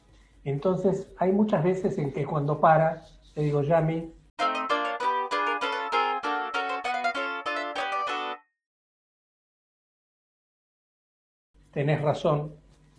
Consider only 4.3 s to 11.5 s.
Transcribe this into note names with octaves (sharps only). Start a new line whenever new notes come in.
A3 C4 D#4 F5
D#5
A#3 D4 F4 D5
C#5
B3 E4 G4 B4
D4 F4 G#4 B4
A#4
C#4 F4 A4 B4
B4
C4 F4 G#4 A#4
A#3 D4 F#4 A4
C#4 F#4 A4 A#4
C5
B3 D4 F#4 F#5
F5
F5
C#4 F4 A4 C#5
D4 F4 A4 D#5
E5
B3 D#4 G4 C#5
D5
B3 D4 F#4 A4